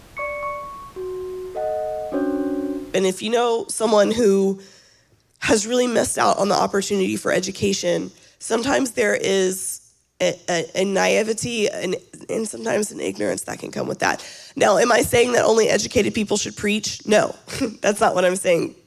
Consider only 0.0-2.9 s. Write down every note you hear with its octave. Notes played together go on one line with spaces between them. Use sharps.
D5 C#6 C#7
C#6
F#4
A4 D#5 F#5
C#4 D4 F#4 C5 C#5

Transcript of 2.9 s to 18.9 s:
And if you know someone who has really missed out on the opportunity for education, sometimes there is a, a, a naivety and, and sometimes an ignorance that can come with that. Now, am I saying that only educated people should preach? No, that's not what I'm saying.